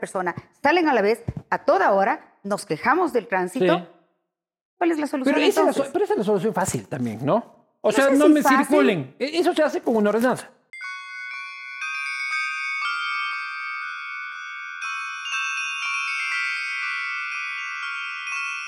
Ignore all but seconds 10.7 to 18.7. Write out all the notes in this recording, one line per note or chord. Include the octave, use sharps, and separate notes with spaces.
C7
C#6 F#6 C#7
C#6 F#6 D7
D#6 G6 D#7
D7
C#7
C#7
D#6 G6 C#7
D6 F6
D6 F6 C#7
D#6 F#6
D#6 F#6
C#6 E6 G6 D#7
F7
C#6 E6 G6 E7
D#7
C#6 F6 D7
D#7
C#7
C7
C#6 F6 B6
C7
C#7
C#7
D6 F#6 D7
D6 F#6 D#7
F7
C#6 F6
D#7
C#6 F6 E7